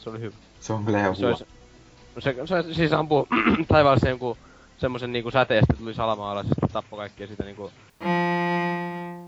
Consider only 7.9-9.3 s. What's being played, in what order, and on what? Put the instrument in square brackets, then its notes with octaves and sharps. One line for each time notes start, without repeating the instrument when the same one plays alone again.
[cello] F3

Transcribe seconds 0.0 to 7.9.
se oli hyvä. Se on kyllä ihan Se, olisi, no se, se, siis ampuu taivaalle jonkun semmosen niinku säteestä tuli salama-alaisesti, tappoi kaikkia sitä niinku...